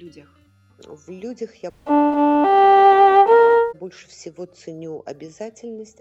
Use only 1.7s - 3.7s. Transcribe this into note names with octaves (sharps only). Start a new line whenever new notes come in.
D4
D4
G4
A#4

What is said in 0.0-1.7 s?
людях. В людях я